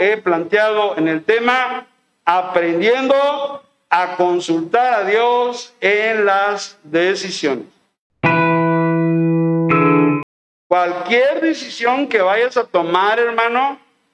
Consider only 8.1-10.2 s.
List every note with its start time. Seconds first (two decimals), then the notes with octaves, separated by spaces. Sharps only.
8.25 E3 B4
9.70 D3 G#4 E6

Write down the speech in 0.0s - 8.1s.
he planteado en el tema, aprendiendo a consultar a Dios en las decisiones.